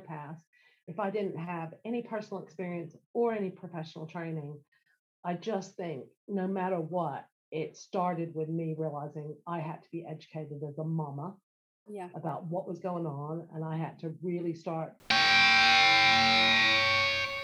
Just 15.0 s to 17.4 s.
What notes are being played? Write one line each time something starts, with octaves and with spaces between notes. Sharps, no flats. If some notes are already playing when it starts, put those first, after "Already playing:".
C#5 G5